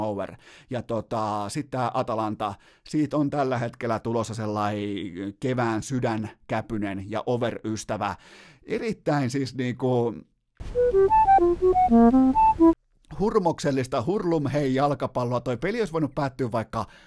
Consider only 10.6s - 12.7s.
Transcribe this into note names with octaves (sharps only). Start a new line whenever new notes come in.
B4
G4
A5
G5
F4
F#4
F#5
A#3
C4
A5
E4